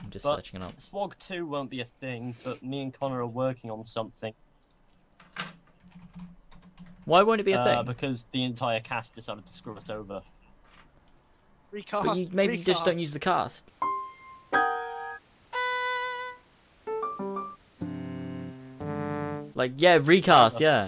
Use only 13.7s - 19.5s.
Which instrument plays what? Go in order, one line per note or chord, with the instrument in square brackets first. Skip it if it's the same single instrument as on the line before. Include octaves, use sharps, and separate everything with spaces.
[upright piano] C6
A#4 F#5 G5 D#6 G6 G#6
[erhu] B4
[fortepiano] A4
D6
G3
D6
[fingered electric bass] G2 F3 D4 [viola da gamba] C3
[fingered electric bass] G2 D#3 F3 [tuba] D3 [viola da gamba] G#3